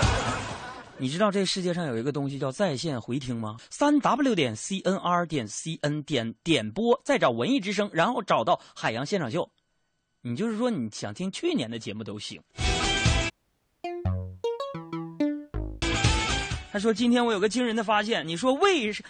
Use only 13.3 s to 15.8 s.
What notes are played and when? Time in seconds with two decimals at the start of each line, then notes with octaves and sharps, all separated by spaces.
13.84 F4
14.05 F#2
14.44 A#4
14.60 C#5
14.74 E3
14.93 E3
15.20 D4
15.54 G#1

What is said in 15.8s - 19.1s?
他说：“今天我有个惊人的发现，你说为